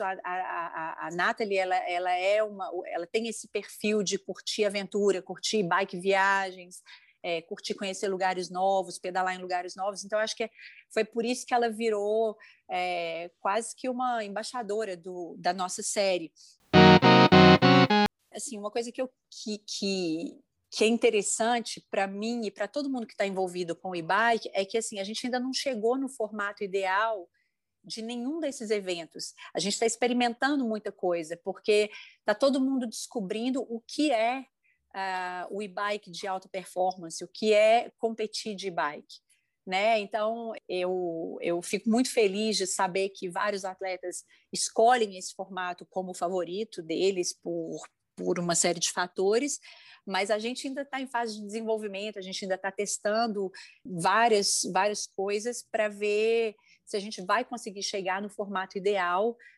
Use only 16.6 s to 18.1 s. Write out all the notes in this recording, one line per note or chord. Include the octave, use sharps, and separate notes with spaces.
F#2 D#3 F#3 A#3
C3 F#3 A#3 D#4
F#2 D#3 F#3 C4
C3 F#3 C#4
G#3